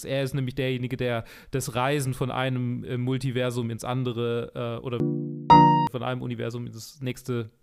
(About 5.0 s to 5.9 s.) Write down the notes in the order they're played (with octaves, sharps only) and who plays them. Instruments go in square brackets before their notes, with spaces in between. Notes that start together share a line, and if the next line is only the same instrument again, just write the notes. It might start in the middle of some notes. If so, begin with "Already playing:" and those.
Already playing: [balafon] D3 F3 A#3 D4 F4
[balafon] D3 F3 A#3 D4 F4 [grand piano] A#5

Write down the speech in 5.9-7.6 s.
von einem Universum ins nächste